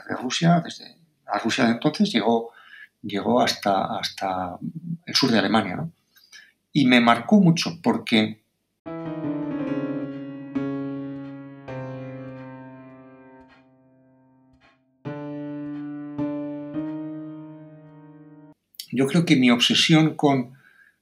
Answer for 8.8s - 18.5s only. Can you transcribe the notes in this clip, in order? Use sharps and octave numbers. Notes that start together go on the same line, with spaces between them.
E3 E4
D#3 D#4
D3 D4
D4
C#4
C4
C#3 C#4
C#3 C#4
C3 C4
D3 D4
D3 D4
D#3 D#4